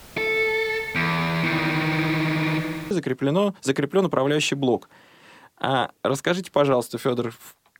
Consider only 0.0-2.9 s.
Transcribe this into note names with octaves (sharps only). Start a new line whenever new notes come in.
A4
E2
D#3 E3